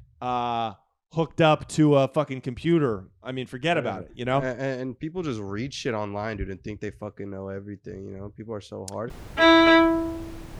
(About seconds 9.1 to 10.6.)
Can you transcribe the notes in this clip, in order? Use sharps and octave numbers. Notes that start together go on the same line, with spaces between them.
E4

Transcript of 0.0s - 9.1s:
Uh hooked up to a fucking computer. I mean, forget about it, you know? And, and people just read shit online, dude, and think they fucking know everything. You know, people are so hard.